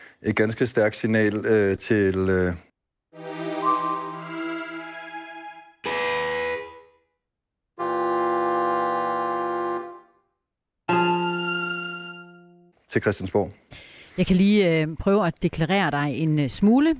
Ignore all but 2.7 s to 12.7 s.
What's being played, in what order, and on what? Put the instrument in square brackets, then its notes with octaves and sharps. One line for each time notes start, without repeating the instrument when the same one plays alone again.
[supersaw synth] E3 D#4 G4
[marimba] C6 D6
[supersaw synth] E4 F6 C7
G#5
[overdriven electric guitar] G#4 B4
[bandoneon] A#2 E3 F4 G4
[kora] F3 G#4 [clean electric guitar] A5 [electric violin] F6